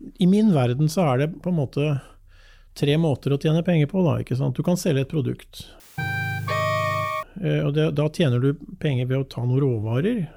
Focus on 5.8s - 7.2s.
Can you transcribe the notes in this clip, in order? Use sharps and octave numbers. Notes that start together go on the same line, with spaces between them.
G#2 C3 D#3 G5
D#5 C#6 D6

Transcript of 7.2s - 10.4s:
uh, og det, da tjener du penger ved å ta noen råvarer